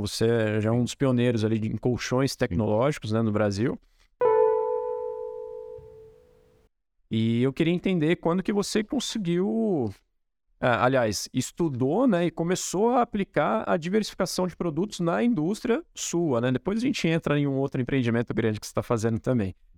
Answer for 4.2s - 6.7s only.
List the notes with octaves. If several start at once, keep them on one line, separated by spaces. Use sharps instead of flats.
A4 B4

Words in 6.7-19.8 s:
E eu queria entender quando que você conseguiu ah, aliás, estudou né, e começou a aplicar a diversificação de produtos na indústria sua. Né? Depois a gente entra em um outro empreendimento grande que você está fazendo também.